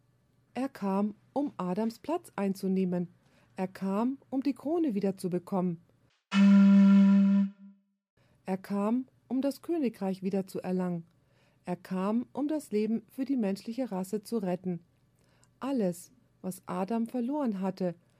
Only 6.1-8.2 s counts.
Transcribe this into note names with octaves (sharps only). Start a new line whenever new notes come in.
G3